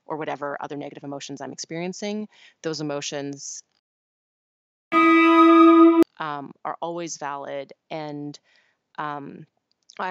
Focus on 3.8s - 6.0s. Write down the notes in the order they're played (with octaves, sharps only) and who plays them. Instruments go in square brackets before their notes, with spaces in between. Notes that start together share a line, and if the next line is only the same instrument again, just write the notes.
[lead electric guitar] E4 [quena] D#6